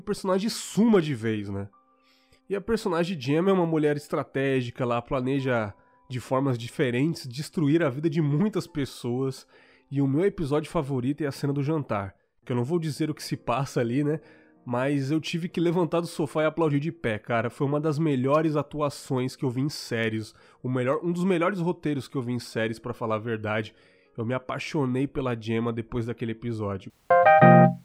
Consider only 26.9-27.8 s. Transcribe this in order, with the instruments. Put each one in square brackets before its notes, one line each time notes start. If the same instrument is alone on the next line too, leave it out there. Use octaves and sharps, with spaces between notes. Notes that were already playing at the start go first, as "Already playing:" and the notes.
[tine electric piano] C5 F5
D#5 G5
C3 F3 A#3 D#5 G5